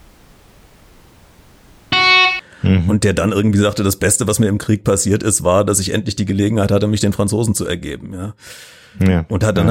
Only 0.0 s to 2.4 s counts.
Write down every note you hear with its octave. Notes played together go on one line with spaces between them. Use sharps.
F#4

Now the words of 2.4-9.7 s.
Mhm. Und der dann irgendwie sagte, das Beste, was mir im Krieg passiert ist, war, dass ich endlich die Gelegenheit hatte, mich den Franzosen zu ergeben. Ja. Ja, und hat dann ja.